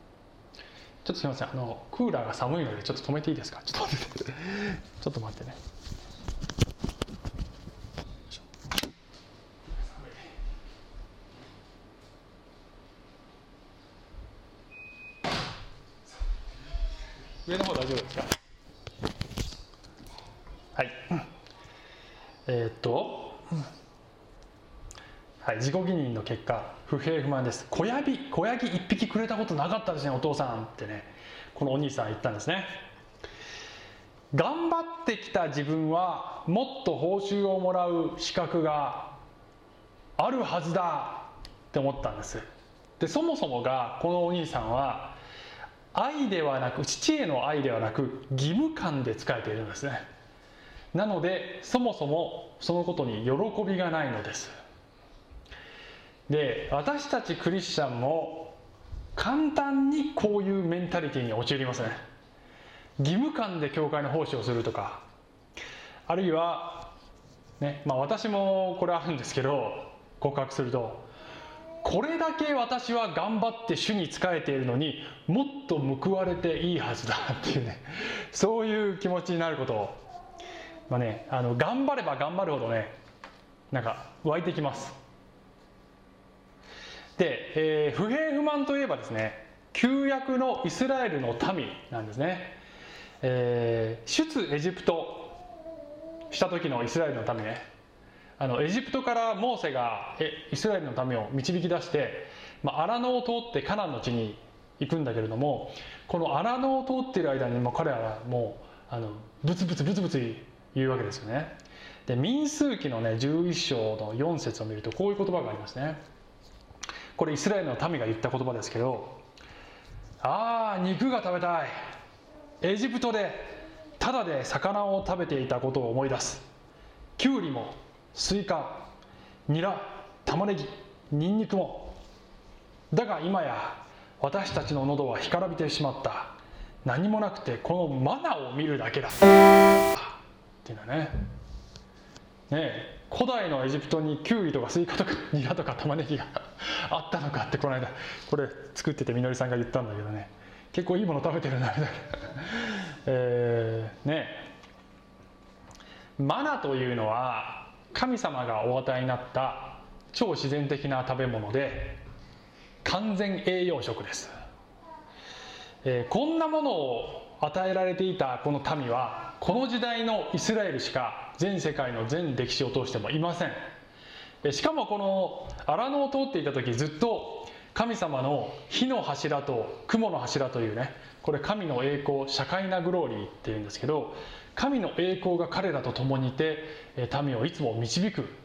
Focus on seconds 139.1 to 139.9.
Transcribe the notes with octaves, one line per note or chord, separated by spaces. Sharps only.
G3 E4 G4